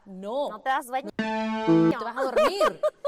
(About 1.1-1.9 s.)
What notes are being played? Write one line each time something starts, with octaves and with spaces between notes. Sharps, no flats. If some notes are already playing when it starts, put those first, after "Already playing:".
A3
E3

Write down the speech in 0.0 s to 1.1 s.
No. No te das sueño.